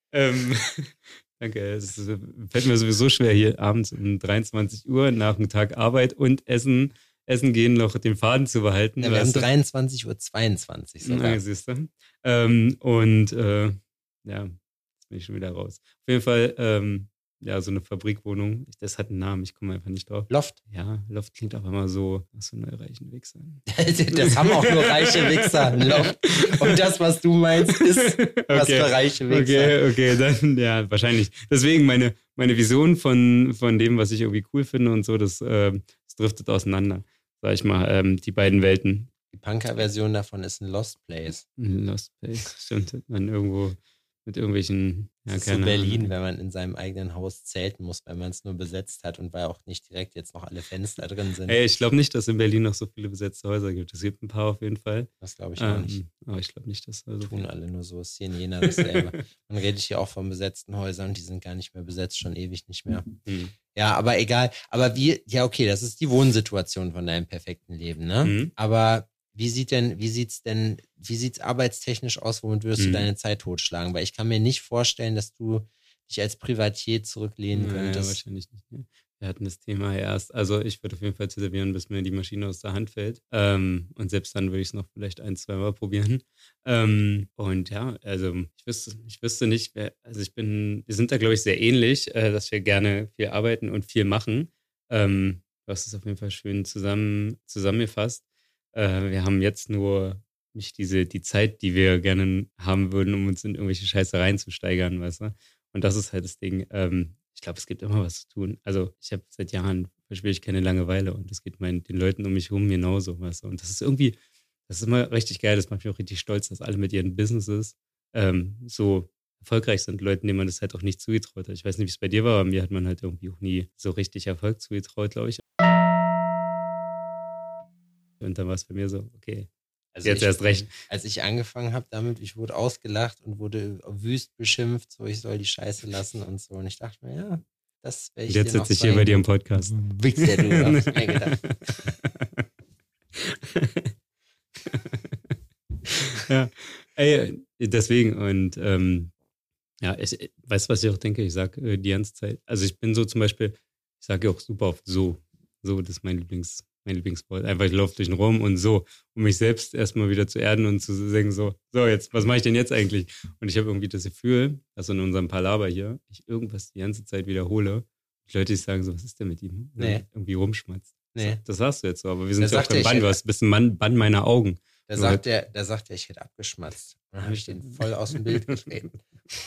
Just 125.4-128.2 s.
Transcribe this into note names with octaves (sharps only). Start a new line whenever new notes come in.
F3 E5 A#5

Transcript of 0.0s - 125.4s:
Ähm, danke. Es fällt mir sowieso schwer, hier abends um 23 Uhr nach dem Tag Arbeit und Essen, Essen gehen noch den Faden zu behalten. Ja, wir haben weißt du? 23.22 Uhr 22 sogar. Na, siehst du. Ähm, und äh, ja, jetzt bin ich schon wieder raus. Auf jeden Fall, ähm, ja, so eine Fabrikwohnung. Das hat einen Namen, ich komme einfach nicht drauf. Loft. Ja, Loft klingt auch immer so, ach, so neureichen Wichser. Das haben auch nur reiche Wichser. Loft. Und das, was du meinst, ist was für reiche Wichser. Okay, okay, dann, ja, wahrscheinlich. Deswegen meine, meine Vision von, von dem, was ich irgendwie cool finde und so, das, äh, das driftet auseinander. Sag ich mal, ähm, die beiden Welten. Die Punker-Version davon ist ein Lost Place. Lost Place, stimmt. Man irgendwo mit irgendwelchen, ja, Das ist so Berlin, Ahnung. wenn man in seinem eigenen Haus zelten muss, weil man es nur besetzt hat und weil auch nicht direkt jetzt noch alle Fenster drin sind. Ey, ich glaube nicht, dass es in Berlin noch so viele besetzte Häuser gibt. Es gibt ein paar auf jeden Fall. Das glaube ich auch nicht. Ähm, aber ich glaube nicht, dass da so Tun alle nur so. Ist hier in Jena dasselbe. Man redet hier auch von besetzten Häusern, die sind gar nicht mehr besetzt, schon ewig nicht mehr. Hm. Ja, aber egal. Aber wie, ja, okay, das ist die Wohnsituation von deinem perfekten Leben, ne? Mhm. Aber wie sieht denn, wie sieht's denn, wie sieht's arbeitstechnisch aus? Womit würdest du Mhm. deine Zeit totschlagen? Weil ich kann mir nicht vorstellen, dass du dich als Privatier zurücklehnen Naja, könntest. wahrscheinlich nicht. Ne? Wir hatten das Thema erst. Also ich würde auf jeden Fall servieren, bis mir die Maschine aus der Hand fällt. Ähm, und selbst dann würde ich es noch vielleicht ein, zwei Mal probieren. Ähm, und ja, also ich wüsste, ich wüsste nicht, wer, also ich bin, wir sind da glaube ich sehr ähnlich, äh, dass wir gerne viel arbeiten und viel machen. Ähm, du hast es auf jeden Fall schön zusammen, zusammengefasst. Äh, wir haben jetzt nur nicht diese, die Zeit, die wir gerne haben würden, um uns in irgendwelche Scheiße reinzusteigern, weißt du? Und das ist halt das Ding. Ähm, ich glaube, es gibt immer was zu tun. Also ich habe seit Jahren verspüre ich keine Langeweile und das geht meinen, den Leuten um mich herum genauso, weißt du? Und das ist irgendwie, das ist immer richtig geil. Das macht mich auch richtig stolz, dass alle mit ihren Businesses ähm, so erfolgreich sind. Leuten, denen man das halt auch nicht zugetraut hat. Ich weiß nicht, wie es bei dir war, aber mir hat man halt irgendwie auch nie so richtig Erfolg zugetraut, glaube ich.